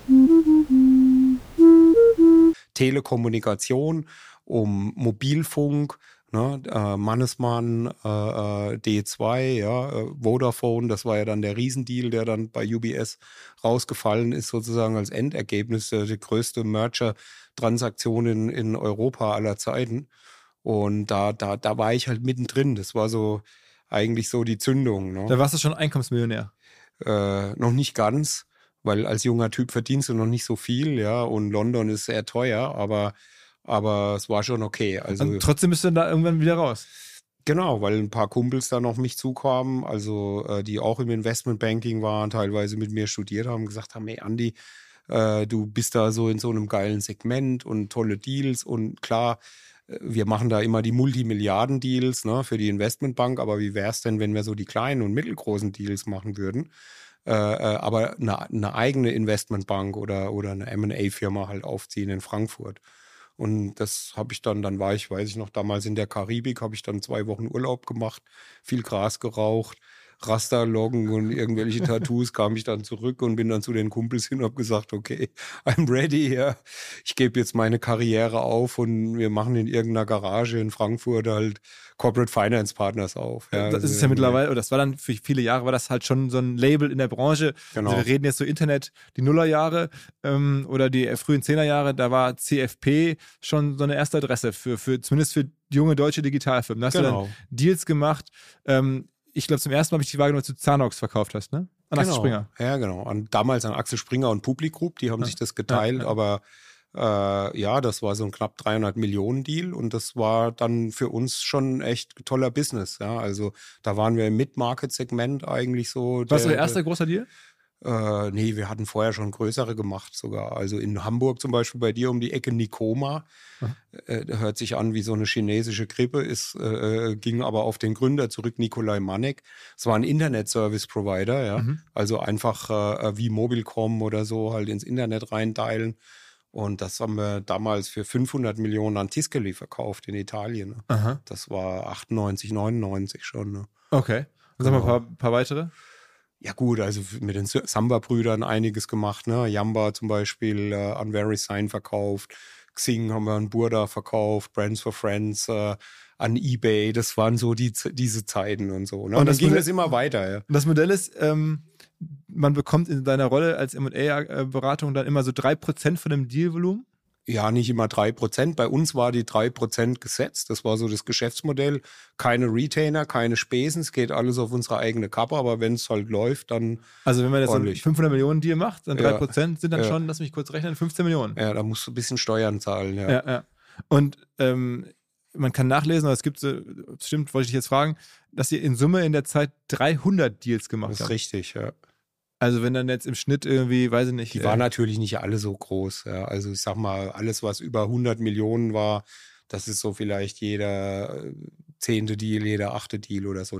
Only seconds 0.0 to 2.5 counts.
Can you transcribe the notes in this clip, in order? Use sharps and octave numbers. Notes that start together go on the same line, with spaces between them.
C4
E4
D#4
C4
E4
A#4
E4